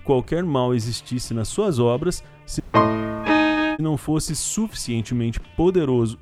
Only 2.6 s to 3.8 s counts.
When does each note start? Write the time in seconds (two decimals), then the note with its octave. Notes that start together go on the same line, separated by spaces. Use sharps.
2.74 A2 D#5 C6
3.26 D#4 G#5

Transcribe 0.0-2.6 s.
qualquer mal existisse nas suas obras se